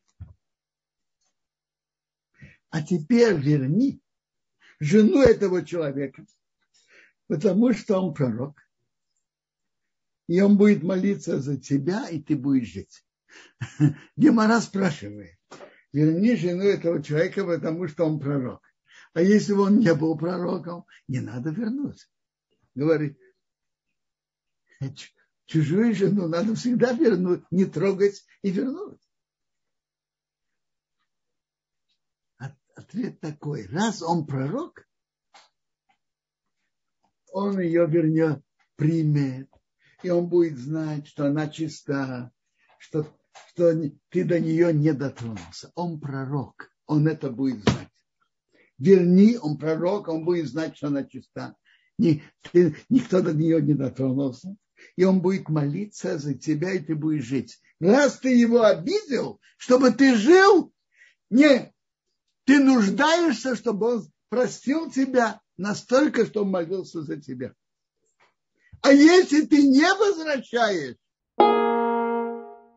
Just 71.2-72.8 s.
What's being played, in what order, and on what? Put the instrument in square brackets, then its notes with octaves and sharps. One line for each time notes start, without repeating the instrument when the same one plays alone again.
[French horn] A#3 [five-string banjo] G#4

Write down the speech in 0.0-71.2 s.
А теперь верни жену этого человека, потому что он пророк, и он будет молиться за тебя, и ты будешь жить. Гемора спрашивает, верни жену этого человека, потому что он пророк. А если бы он не был пророком, не надо вернуть. Говорит, чужую жену надо всегда вернуть, не трогать и вернуть. Ответ такой, раз он пророк, он ее вернет, примет, и он будет знать, что она чиста, что, что ты до нее не дотронулся. Он пророк, он это будет знать. Верни, он пророк, он будет знать, что она чиста. Ни, ты, никто до нее не дотронулся. И он будет молиться за тебя, и ты будешь жить. Раз ты его обидел, чтобы ты жил, не ты нуждаешься, чтобы он простил тебя настолько, что он молился за тебя. А если ты не возвращаешь,